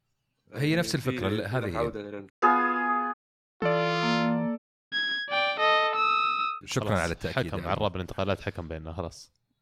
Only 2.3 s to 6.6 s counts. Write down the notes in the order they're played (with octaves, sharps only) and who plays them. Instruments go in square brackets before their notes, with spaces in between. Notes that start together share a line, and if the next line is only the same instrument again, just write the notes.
[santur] B3 F4 G#4
[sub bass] E3 [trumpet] F4 [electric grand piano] A4 D5
[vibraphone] A#3
[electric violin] G#6
D5 G5
A4 D#5
D#6 E6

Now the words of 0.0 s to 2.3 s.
هي نفس في- الفكرة، في هذه.